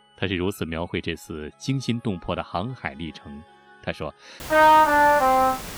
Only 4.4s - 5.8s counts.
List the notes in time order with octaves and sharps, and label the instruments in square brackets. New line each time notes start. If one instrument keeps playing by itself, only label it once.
[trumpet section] D#4
D4
C4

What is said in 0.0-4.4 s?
他是如此描绘这次惊心动魄的航海历程。他说，